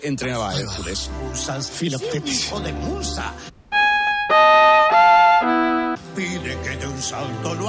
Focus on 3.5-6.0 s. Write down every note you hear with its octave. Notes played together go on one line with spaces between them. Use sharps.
G#5
D#5 A5
F5 A5
B3 E4